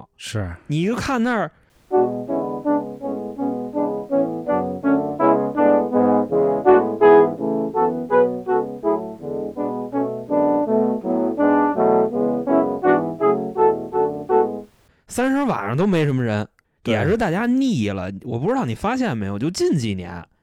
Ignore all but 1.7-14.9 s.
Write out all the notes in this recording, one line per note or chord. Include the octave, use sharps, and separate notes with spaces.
B2 G#3 B3 D4 F#4
E2 D3 G#3 B3 C#4 E4
C#3 G#3 B3 D4
A2 G#3 B3 C#4
B2 G#3 B3 C#4
E2 C#3 G#3 B3 D4
A2 E3 B3 C#4
F#2 C#3 F#3 B3 D4
F#2 D3 A3 C#4
C#3 G#3 B3 C#4 E4
A2 G#3 B3 D4
G#2 G#3 B3
E2 C#3 E3 G#3
A2 G#3 B3 D4 F#4
G#2 E3 B3 E4 G#4
C#3 E3 A3
F#2 E3 B3 F#4 A4
B2 F#3 B3 G#4 B4
C#3 G#3 B3 F#4 A4
A2 F#3 A3 E4 G#4
E2 D3 G#3
B2 G#3 B3 D4
B2 A3 C#4
F#2 D3 G#3 B3 D4
B2 A3
A2 F#3 B3
G#2 G#3 B3 D4
E2 B2 F#3 A3
E2 C#3 G#3 B3
F#2 C#3 G#3 B3 C#4 E4
G#2 E3 B3 D4 F#4
C#3 F#3 A3 E4 G#4
E2 B2 A3 F#4 A4
F#2 D3 A3 F#4 A4
A2 G#3 B3 F#4 A4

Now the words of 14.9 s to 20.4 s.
三十晚上都没什么人，也是大家腻了。我不知道你发现没有，就近几年